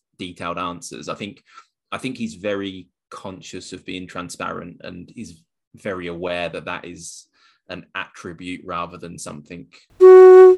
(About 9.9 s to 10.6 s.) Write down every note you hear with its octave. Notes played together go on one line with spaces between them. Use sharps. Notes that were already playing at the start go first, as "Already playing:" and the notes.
F#4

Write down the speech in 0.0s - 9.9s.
detailed answers. I think I think he's very conscious of being transparent and he's very aware that that is an attribute rather than something